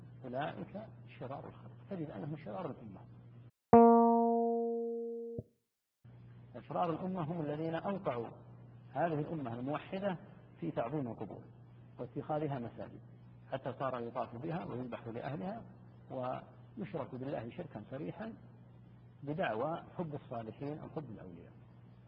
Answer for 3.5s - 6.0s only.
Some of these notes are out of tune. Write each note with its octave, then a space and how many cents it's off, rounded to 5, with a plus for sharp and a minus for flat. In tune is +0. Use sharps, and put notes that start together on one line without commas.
A#3 -5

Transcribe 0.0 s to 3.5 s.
أولئك شرار الخلق. تجد أنهم شرار الأمة.